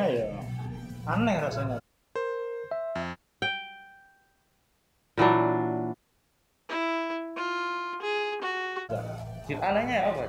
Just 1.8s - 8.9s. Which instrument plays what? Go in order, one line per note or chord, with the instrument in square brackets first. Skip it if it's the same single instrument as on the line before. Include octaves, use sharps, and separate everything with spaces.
[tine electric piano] A#4 [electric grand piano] C5
[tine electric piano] E5
[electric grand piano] F2
[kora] G5
A#2 E3 F#3 D4
[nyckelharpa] E4
F4
G#4
F#4